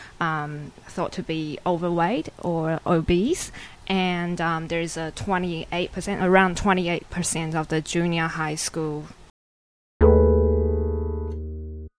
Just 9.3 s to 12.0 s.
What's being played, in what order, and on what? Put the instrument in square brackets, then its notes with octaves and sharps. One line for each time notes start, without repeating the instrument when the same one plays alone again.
[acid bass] D#2 [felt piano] A3 G#4 B4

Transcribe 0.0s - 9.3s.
um, thought to be overweight or obese. And um, there's a 28%, around 28% of the junior high school